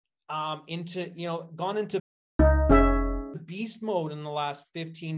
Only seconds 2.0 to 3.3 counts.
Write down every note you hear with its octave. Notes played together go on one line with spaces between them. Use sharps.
C#2 D#4
F1 C#4 G#4 E5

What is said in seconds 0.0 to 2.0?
um, into, you know, gone into